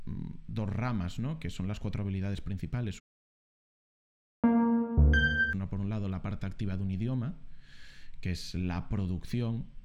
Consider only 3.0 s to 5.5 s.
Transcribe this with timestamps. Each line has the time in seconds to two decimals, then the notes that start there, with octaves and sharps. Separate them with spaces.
4.44 A#3
4.97 D2
5.13 G6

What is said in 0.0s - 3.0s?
dos ramas, ¿no? que son las cuatro habilidades principales.